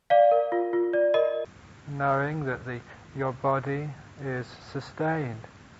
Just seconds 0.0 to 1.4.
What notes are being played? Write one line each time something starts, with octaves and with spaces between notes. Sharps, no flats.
D5 F5
A#4
F4
F4
D5
A#4 D#5